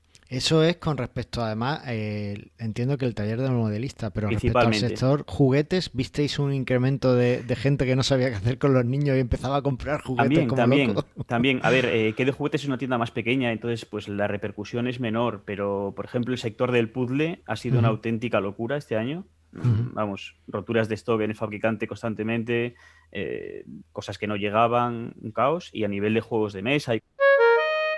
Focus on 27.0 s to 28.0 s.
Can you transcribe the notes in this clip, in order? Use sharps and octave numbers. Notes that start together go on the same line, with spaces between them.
C#5
A#4
D#5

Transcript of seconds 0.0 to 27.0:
Eso es con respecto, además, eh, entiendo que el taller del modelista, pero respecto al sector juguetes, ¿visteis un incremento de, gente que no sabía qué hacer con los niños y empezaba a comprar juguetes también, como también, También, a ver, eh, que de juguetes es una tienda más pequeña, entonces pues la repercusión es menor, pero por ejemplo el sector del puzzle ha sido una auténtica locura este año. Vamos, roturas de stock en el fabricante constantemente, eh, cosas que no llegaban, un caos, y a nivel de juegos de mesa y